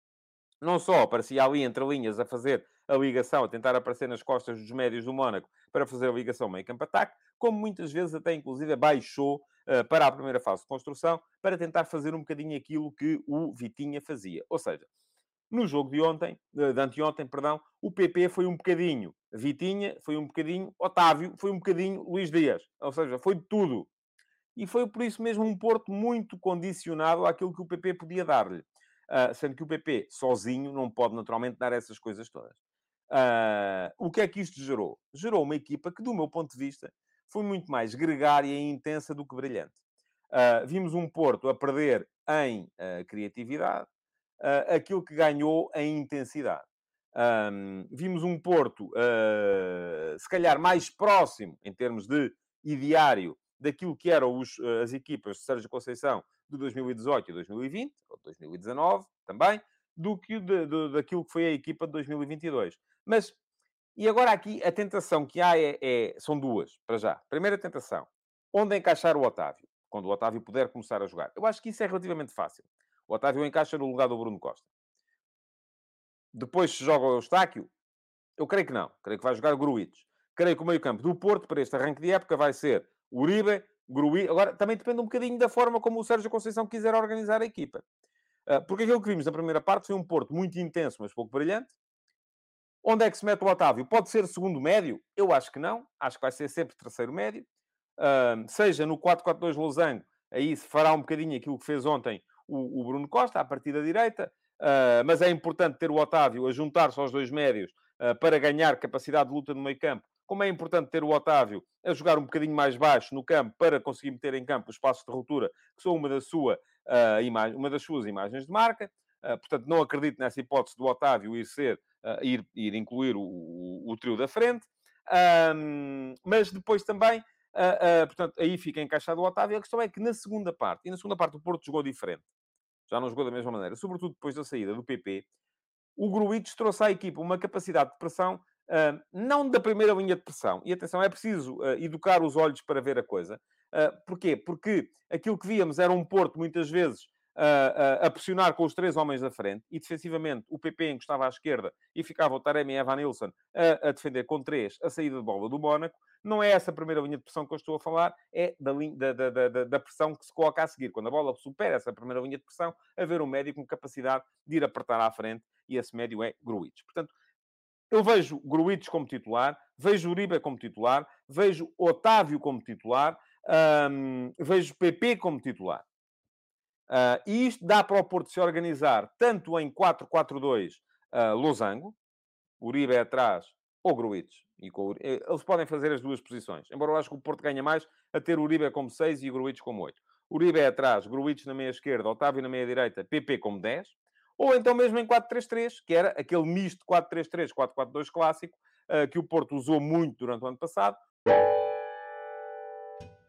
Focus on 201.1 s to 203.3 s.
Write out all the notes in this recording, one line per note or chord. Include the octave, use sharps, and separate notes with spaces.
A4 B4 D5 G5 G#5